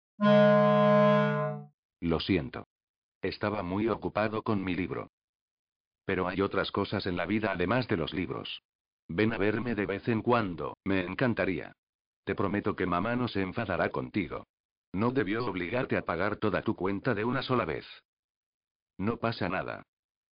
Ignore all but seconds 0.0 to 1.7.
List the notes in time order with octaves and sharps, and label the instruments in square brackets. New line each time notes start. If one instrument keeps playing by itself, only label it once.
[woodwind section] D3 G#3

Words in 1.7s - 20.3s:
Lo siento. Estaba muy ocupado con mi libro. Pero hay otras cosas en la vida además de los libros. Ven a verme de vez en cuando, me encantaría. Te prometo que mamá no se enfadará contigo. No debió obligarte a pagar toda tu cuenta de una sola vez. No pasa nada.